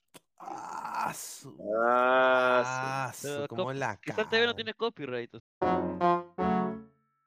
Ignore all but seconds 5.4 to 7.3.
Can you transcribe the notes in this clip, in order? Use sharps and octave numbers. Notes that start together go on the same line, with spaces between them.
F#1 F#2 F3 F#3 C4 D#4
F3
C#3 F#3 A3 C#4 A4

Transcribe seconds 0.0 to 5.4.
Ah, su- Ah, ah, su- Pero cómo cop- la Cristal TV no tiene copyright, ¿o